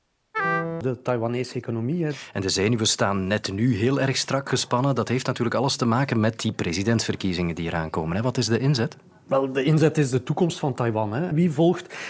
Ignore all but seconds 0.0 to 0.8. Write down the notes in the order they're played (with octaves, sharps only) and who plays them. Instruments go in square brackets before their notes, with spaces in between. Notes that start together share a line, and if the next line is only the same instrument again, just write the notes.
[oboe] A4
[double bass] E3 [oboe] G4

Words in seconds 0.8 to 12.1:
de Taiwanese economie. En de zenuwen staan net nu heel erg strak gespannen. Dat heeft natuurlijk alles te maken met die presidentsverkiezingen die eraan komen. Hè. Wat is de inzet? Wel, de inzet is de toekomst van Taiwan. Hè. Wie volgt